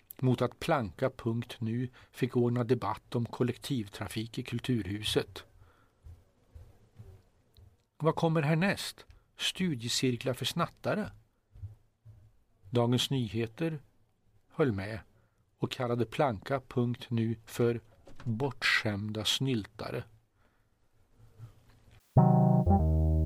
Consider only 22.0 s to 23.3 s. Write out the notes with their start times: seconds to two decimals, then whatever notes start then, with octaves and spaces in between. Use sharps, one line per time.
22.17 C3 D#3 F#3
22.66 F2 G3
22.79 D#2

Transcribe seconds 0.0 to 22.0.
mot att Planka.nu fick ordna debatt om kollektivtrafik i Kulturhuset. Vad kommer härnäst? Studiecirklar för snattare? Dagens Nyheter höll med och kallade Planka.nu för bortskämda snyltare.